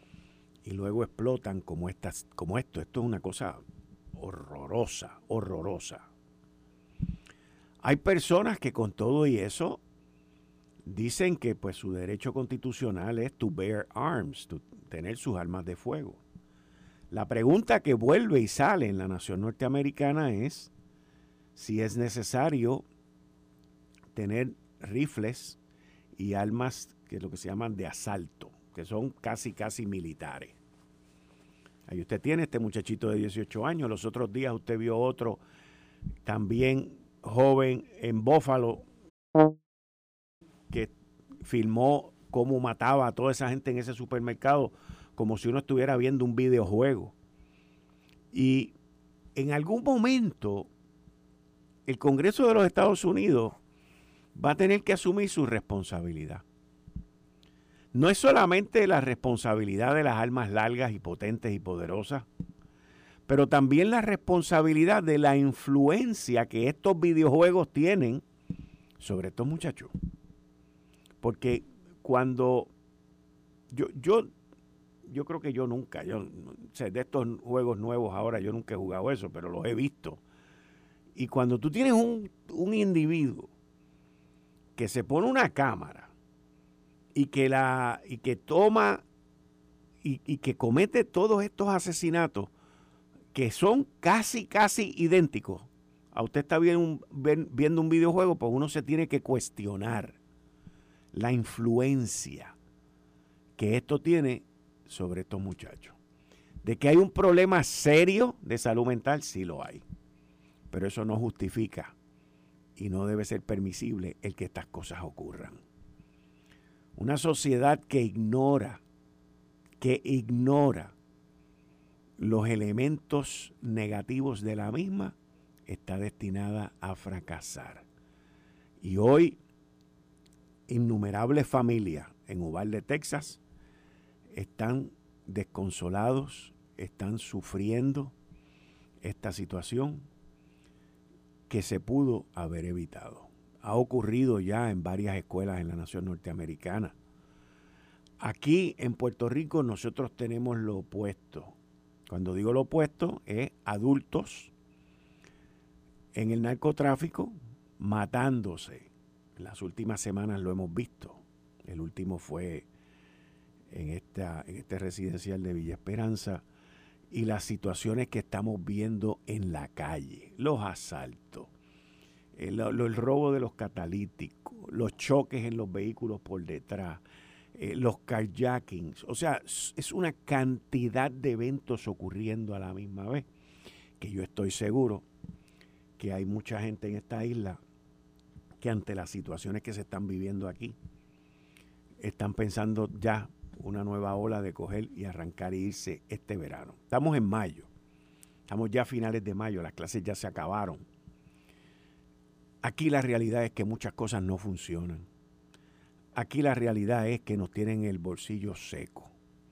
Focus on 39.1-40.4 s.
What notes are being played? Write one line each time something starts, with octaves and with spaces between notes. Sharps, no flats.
D#3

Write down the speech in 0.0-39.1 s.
Y luego explotan como, estas, como esto. Esto es una cosa horrorosa, horrorosa. Hay personas que con todo y eso dicen que pues su derecho constitucional es to bear arms, tener sus armas de fuego. La pregunta que vuelve y sale en la nación norteamericana es si es necesario tener rifles y armas que es lo que se llaman de asalto, que son casi casi militares. Ahí usted tiene este muchachito de 18 años, los otros días usted vio otro también joven en Bófalo